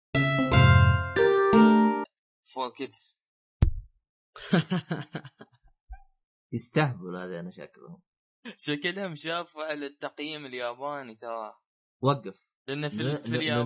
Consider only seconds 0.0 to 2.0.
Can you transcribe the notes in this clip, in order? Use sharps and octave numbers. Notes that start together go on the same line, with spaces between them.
C#3 E5
C4
F2 G#2 C3 C5 F5
G4 A#4 G6 A6
A3 D4 A#4